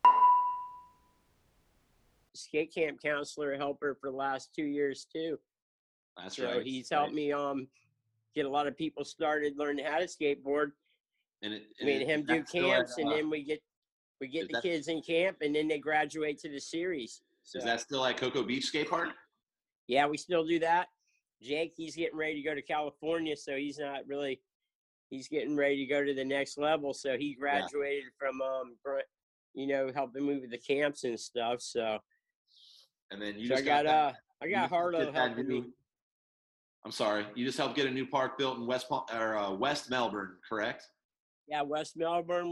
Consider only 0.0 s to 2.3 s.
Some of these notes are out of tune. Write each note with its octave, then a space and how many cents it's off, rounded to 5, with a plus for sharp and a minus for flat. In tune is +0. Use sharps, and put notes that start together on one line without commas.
B5 +5